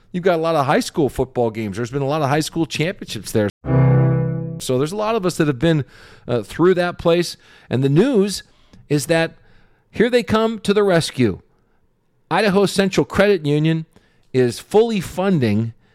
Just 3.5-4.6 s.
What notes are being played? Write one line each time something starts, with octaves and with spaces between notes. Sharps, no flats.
C2 C3 E3